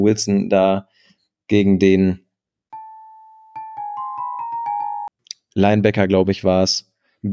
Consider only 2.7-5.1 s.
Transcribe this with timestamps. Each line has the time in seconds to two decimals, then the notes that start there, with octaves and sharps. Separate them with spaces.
2.73 A5
3.56 A5
3.77 G#5
3.97 C6
4.18 B5
4.39 A#5
4.52 A#5
4.66 G#5
4.80 A5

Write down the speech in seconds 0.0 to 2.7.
Wilson da gegen den